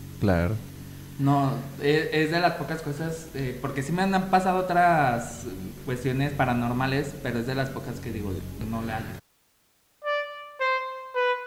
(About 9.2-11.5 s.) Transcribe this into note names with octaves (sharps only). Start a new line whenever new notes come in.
D5
C5
B4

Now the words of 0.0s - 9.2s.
Claro. No, es, es de las pocas cosas, eh, porque sí me han pasado otras cuestiones paranormales, pero es de las pocas que digo, no le hallo,